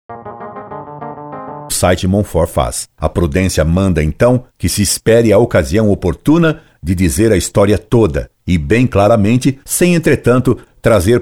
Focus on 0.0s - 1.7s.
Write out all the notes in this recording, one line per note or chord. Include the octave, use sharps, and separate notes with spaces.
A#2 A#3
A#2 G#3
G#3 A#3
G#3 C4
D3 G#3
D3
D3 A#3
D3
G#3 C4
D3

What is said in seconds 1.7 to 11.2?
site Monfort faz. A prudência manda então que se espere a ocasião oportuna de dizer a história toda e bem claramente, sem entretanto trazer